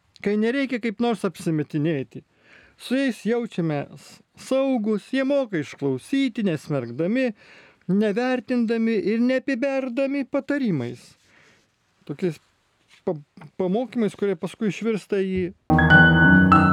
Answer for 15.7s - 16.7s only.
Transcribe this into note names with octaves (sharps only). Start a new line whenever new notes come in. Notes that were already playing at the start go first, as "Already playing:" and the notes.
Already playing: E2 D#3
G#6
E2 D#3 F#6
F#2 D#3
D#3 E6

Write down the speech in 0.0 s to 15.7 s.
kai nereikia kaip nors apsimetinėti. Su jais jaučiame saugus, jie moka išklausyti, nesmergdami, nevertindami ir neapiberdami patarimais. Tokiais pamokymais, kurie paskui išvirsta į